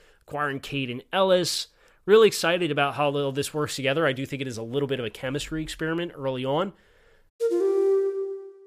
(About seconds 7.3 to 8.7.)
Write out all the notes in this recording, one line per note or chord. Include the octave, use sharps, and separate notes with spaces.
A#4
F4
G4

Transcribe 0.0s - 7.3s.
acquiring Kaden Elliss. Really excited about how all this works together. I do think it is a little bit of a chemistry experiment early on,